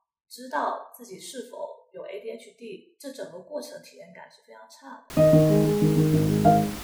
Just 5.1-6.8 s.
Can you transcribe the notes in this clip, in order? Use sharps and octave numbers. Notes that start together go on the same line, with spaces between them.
D#3 D#5
D#3
G#3
G#3
D#3
D#3
G#1
G#3
G#1 F5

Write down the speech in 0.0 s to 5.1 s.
知道自己是否有 ADHD，这整个过程体验感是非常差的。